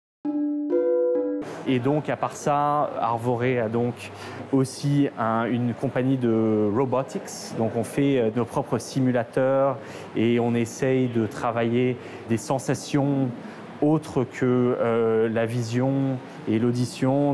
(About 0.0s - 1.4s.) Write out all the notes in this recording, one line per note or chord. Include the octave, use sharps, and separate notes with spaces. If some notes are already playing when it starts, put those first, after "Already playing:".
D4
F4 B4
D4